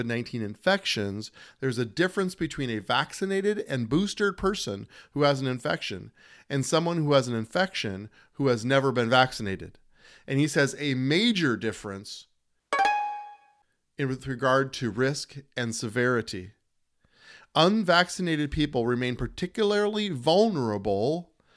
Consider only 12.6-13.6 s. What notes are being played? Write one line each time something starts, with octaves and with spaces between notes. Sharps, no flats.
C#5
G5
G#5